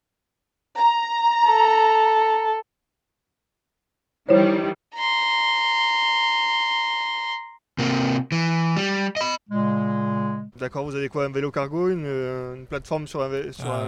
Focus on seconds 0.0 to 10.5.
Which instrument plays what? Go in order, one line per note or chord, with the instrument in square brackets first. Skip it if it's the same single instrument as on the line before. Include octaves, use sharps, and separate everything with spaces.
[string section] A#5
[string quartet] A4
[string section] D#3 E3 G3 [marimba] E4 C5 C#5
[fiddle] A#5 C6
[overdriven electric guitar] C3 A#3
E3
G3
D#5 B5
[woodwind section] A#2 C#3 G#3